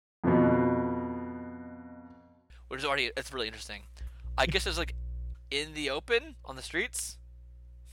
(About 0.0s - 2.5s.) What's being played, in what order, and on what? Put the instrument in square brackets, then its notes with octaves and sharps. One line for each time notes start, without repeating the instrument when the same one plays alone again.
[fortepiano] F2 B2